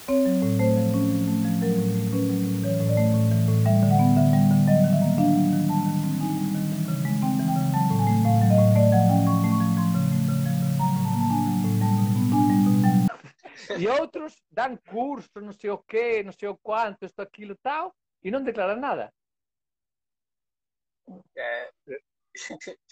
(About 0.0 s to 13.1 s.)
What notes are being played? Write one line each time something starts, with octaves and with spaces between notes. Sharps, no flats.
C4 C#5
F#3
A2
A3 C5
F3
C#4
F3
A3
F3
F#3 A#4
A2
A3
C#4 B4
F#3
A2
E3 C#5
A2
D5
A3
A2
E3
A2
G3 E5
D3
F#5
B3
D3 E5
G3
D3
F#3 D#5
D#3
E5
A#3
D4 F5
F#3
D#3
G3 A5
D#3
C4
D#4 G#5
G3
D#3
E3
C#3
G#3
C4 G5
E3
G5
C#3
F#3 A5
A2
G#5
A3
A2 F5
F#3
D#5
A2
A3 D5
F3 F#5
C#4 G5
F3 C#6
A3
C#6
F3
F3 C6
C#3
A3
C#3
F3
C#3
F#3 A#5
A2
A5
A#3
A5
D4 G#5
F#3
A2
G3 A5
B2
B3
D4 G#5
G3
B2
F#3 G5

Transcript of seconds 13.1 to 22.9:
e outros dão curso, não sei o quê, não sei o quanto, isto, aquilo, tal, e não declaram nada. É,